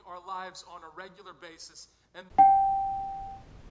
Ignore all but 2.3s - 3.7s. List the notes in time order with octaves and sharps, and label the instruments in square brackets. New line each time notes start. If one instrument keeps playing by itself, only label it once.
[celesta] G5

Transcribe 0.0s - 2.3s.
our lives on a regular basis. And